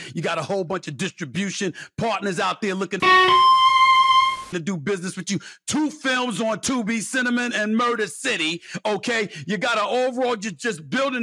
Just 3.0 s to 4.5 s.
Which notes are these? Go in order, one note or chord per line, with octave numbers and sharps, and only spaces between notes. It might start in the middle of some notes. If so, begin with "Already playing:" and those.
F#4
C6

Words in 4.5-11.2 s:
to do business with you. Two films on Tubi, Cinnamon and Murder City. Okay. You got an overall, just, just building